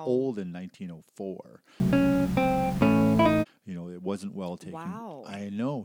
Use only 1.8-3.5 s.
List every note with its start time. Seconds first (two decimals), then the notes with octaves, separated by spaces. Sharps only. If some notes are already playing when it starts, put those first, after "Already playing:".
Already playing: C#2 C3 F#3 A3
1.93 C#4
2.37 C4
2.81 A2 E3 A3 C#4
3.19 E4
3.25 D#4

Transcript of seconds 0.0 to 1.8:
old in 1904.